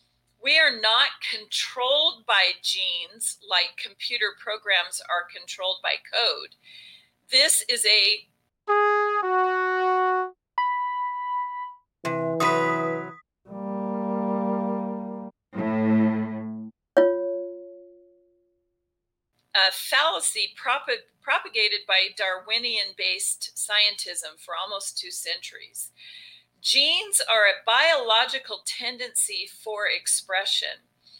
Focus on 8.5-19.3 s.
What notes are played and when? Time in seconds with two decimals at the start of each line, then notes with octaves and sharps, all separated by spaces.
8.68 G#4
9.22 F#4
10.58 B5
12.05 C3 E3
12.40 C3 F#3 B4 D#6 B6
13.50 G3 A#3
15.55 A2
16.97 F4 C#5